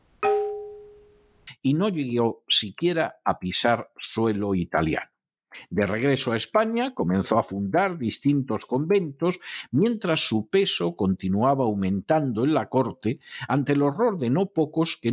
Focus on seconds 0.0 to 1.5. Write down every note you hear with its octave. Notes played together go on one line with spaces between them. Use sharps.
G#4 D#5 G5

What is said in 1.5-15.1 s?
y no llegó siquiera a pisar suelo italiano. De regreso a España, comenzó a fundar distintos conventos, mientras su peso continuaba aumentando en la corte ante el horror de no pocos que